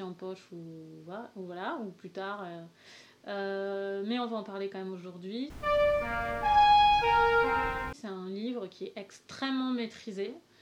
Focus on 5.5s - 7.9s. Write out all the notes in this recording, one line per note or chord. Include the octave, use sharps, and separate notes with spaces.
D5
A#3
G#5
A#4
C4